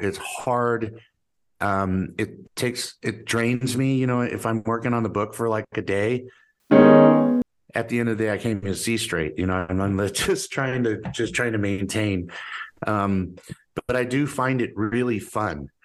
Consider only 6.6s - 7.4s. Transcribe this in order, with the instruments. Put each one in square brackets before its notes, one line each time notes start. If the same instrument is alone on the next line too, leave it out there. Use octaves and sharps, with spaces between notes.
[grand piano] D#3 G#3 C#4 [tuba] B3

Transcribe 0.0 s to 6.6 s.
It's hard um, it takes it drains me. You know, if I'm working on the book for like a day,